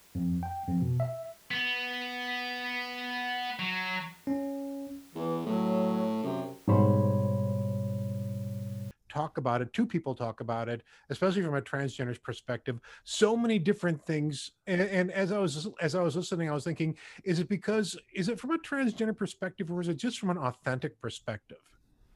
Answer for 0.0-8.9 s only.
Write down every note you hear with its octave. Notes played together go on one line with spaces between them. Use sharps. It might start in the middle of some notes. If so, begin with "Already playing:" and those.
F2
G5
F2
B2
E5
B3
F#3
C#4
E2 E3
A2 F#3
F#2 C3
G#2 B2 G3 C5 C#5 B5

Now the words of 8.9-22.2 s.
talk about it two people talk about it especially from a transgender's perspective. So many different things and, and, as i was as i was listening i was thinking is it because is it from a transgender perspective or is it just from an authentic perspective?